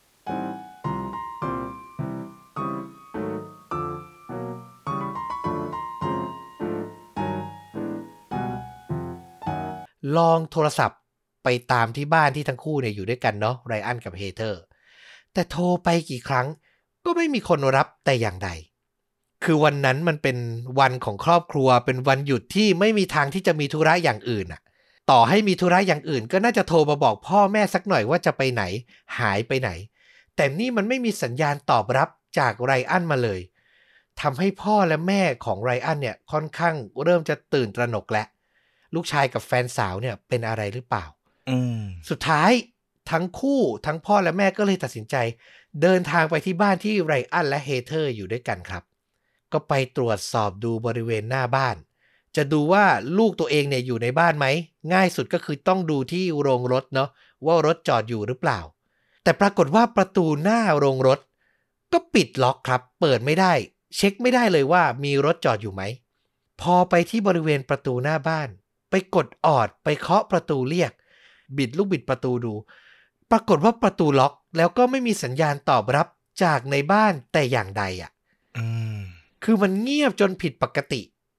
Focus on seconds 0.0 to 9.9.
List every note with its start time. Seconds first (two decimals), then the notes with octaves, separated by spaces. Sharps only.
0.27 A2 E3 G3 C4 D#4 F#5 G#5
0.84 C2 C3 F3 A#5 C6
1.13 A#5 C6
1.42 C2 A#2 G3 C4 C6 D6
1.99 C3 E3 G3
2.56 C#3 E3 G3 C4 E4 C#6 D#6
3.14 G#2 D#3 F#3 A3
3.71 F2 D3 F3 D6 E6
4.29 B2 F#3 A#3
4.87 C#3 E3 G3 C#6 D#6
5.01 B5 C#6
5.15 A#5 C6
5.30 B5 C#6
5.44 F#2 D3 F3 A3 D4 B5 C#6
5.72 A#5 C6
6.01 F#2 C#3 F3 G#3 C4 A#5 C6
6.59 G#2 F3 A3 D4
7.16 G2 D#3 F#3 G#5 A#5
7.74 A2 E3 G#3 B3 D4
8.31 C#2 B2 G3 F#5 G#5
8.89 F2 C3 F3
9.42 A5
9.46 F#2 D#3 F#3 A#3 D#4 F#5 G#5